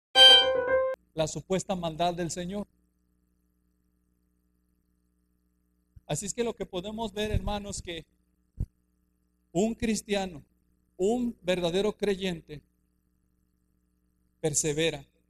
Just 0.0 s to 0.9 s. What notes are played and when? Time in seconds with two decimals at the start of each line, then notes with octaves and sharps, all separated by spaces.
0.15 C5 G5
0.29 B4
0.42 C5
0.55 B4
0.68 C5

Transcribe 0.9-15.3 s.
la supuesta maldad del Señor. Así es que lo que podemos ver, hermanos, que un cristiano, un verdadero creyente, persevera